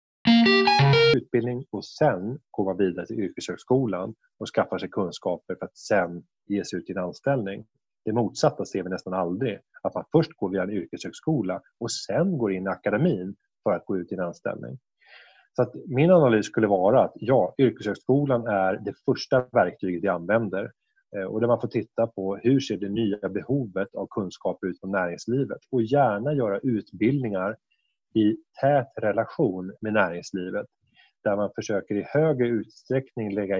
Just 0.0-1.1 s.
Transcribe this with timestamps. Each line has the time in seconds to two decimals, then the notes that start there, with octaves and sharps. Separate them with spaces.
0.27 A#3
0.46 G4
0.67 G#5
0.79 C#3
0.93 A#4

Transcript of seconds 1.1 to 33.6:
utbildning och sen går man vidare till yrkeshögskolan och skaffar sig kunskaper för att sen ge sig ut i en anställning. Det motsatta ser vi nästan aldrig. Att man först går via en yrkeshögskola och sen går in i akademin för att gå ut i en anställning. Så att min analys skulle vara att ja, yrkeshögskolan är det första verktyget vi använder. Eh, och där man får titta på hur ser det nya behovet av kunskaper ut på näringslivet och gärna göra utbildningar i tät relation med näringslivet där man försöker i högre utsträckning lägga